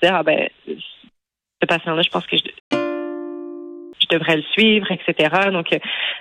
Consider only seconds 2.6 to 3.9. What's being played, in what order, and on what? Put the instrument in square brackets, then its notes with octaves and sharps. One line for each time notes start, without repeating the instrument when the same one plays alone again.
[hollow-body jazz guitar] D4 F4